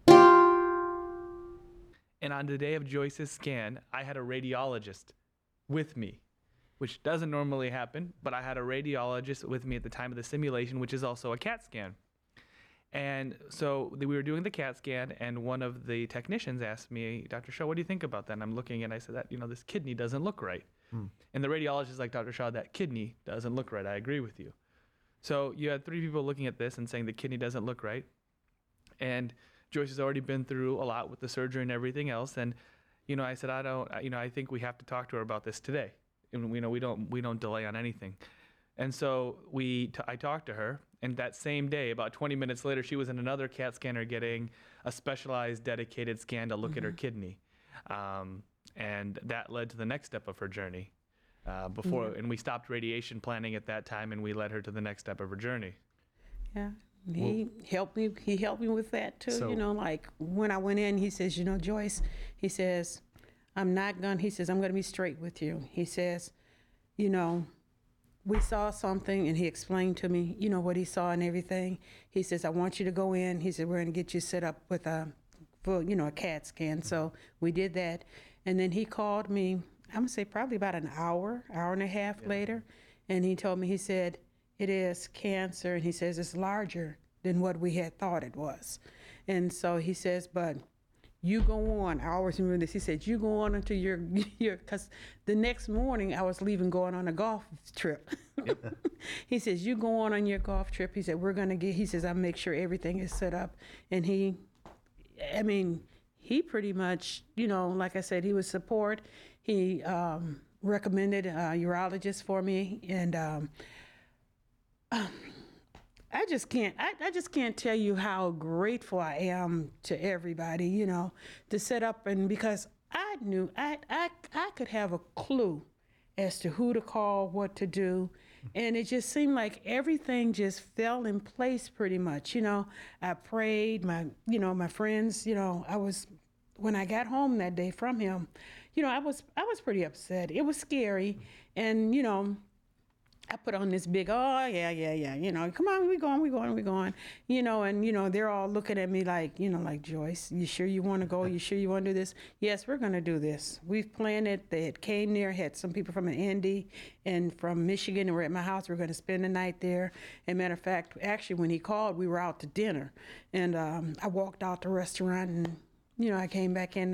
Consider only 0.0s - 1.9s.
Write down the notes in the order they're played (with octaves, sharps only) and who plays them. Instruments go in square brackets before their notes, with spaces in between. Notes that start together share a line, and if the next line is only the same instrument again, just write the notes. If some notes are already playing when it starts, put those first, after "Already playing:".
[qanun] F4 G4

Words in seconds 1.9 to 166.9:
And on the day of Joyce's scan, I had a radiologist with me, which doesn't normally happen, but I had a radiologist with me at the time of the simulation, which is also a CAT scan. And so we were doing the CAT scan, and one of the technicians asked me, Dr. Shah, what do you think about that? And I'm looking, and I said that you know this kidney doesn't look right. And the radiologist is like, Dr. Shah, that kidney doesn't look right. I agree with you. So you had three people looking at this and saying the kidney doesn't look right. And Joyce has already been through a lot with the surgery and everything else. And you know, I said, I don't, you know, I think we have to talk to her about this today. And we know we don't, we don't delay on anything. And so we, t- I talked to her, and that same day, about 20 minutes later, she was in another CAT scanner getting a specialized, dedicated scan to look at her kidney, um, and that led to the next step of her journey. Uh, before, and we stopped radiation planning at that time, and we led her to the next step of her journey. Yeah. He helped me. He helped me with that too. So- you know, like when I went in, he says, you know, Joyce, he says, I'm not going. to He says, I'm to be straight with you. He says, you know, we saw something, and he explained to me, you know, what he saw and everything. He says, I want you to go in. He said, we're going to get you set up with a, for you know, a CAT scan. So we did that, and then he called me. I'm gonna say probably about an hour, hour and a half later, and he told me. He said, it is cancer, and he says it's larger than what we had thought it was. And so he says, but you go on. I always remember this. He said, you go on until you're, you're, because the next morning I was leaving going on a golf trip. he says, you go on on your golf trip. He said, we're going to get, he says, I'll make sure everything is set up. And he, I mean, he pretty much, you know, like I said, he was support. He um, recommended a urologist for me. And, um, I just can't I, I just can't tell you how grateful I am to everybody, you know, to set up and because I knew I I I could have a clue as to who to call, what to do. And it just seemed like everything just fell in place pretty much. You know, I prayed, my you know, my friends, you know, I was when I got home that day from him, you know, I was I was pretty upset. It was scary. And, you know, I put on this big, oh yeah, yeah, yeah, you know, come on, we going, we going, we going, you know, and you know they're all looking at me like, you know, like Joyce, you sure you want to go? You sure you want to do this? Yes, we're gonna do this. We've planned it. They had came there, had some people from Indy and from Michigan, and were at my house. We are gonna spend the night there. And matter of fact, actually, when he called, we were out to dinner, and um, I walked out the restaurant and. You know, I came back in.